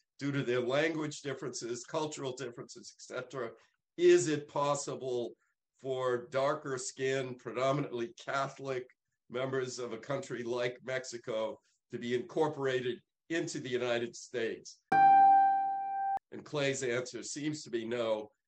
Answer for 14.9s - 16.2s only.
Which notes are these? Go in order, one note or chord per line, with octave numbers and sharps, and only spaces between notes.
G5